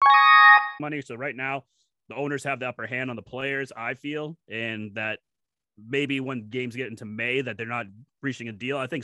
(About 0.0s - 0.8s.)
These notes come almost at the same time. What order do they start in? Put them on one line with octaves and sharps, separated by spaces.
C#6 G#5 A#6 D#6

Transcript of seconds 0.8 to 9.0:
money. So right now, the owners have the upper hand on the players, I feel, and that maybe when games get into May that they're not reaching a deal. I think